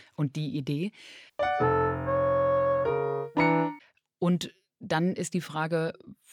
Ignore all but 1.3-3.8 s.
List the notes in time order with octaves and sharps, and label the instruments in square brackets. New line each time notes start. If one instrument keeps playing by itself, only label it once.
[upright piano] D5 F#5
[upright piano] F1 [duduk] A4
[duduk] C#5
[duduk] C#3 [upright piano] A#4
[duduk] E3 [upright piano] D4 A#5 C#7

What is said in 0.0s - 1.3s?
und die Idee.